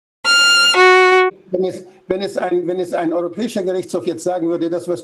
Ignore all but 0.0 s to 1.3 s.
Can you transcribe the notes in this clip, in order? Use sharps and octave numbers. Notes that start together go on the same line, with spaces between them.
F6
F#4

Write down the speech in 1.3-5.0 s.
wenn, es, wenn, es ein, wenn es ein europäischer Gerichtshof jetzt sagen würde, das, was